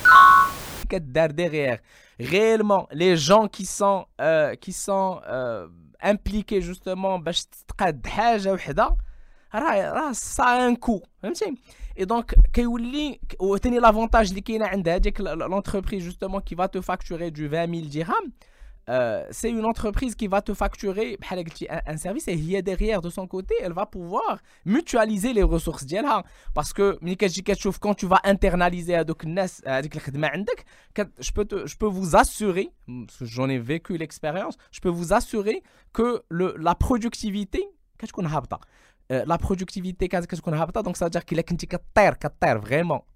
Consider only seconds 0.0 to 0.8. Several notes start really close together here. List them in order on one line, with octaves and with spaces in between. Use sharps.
F#6 E6 C6 C#6